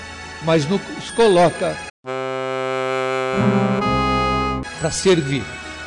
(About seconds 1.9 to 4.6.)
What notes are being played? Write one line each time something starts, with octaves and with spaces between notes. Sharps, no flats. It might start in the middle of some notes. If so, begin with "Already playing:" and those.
C3
B2 G3 G#3
C2 C3 G#4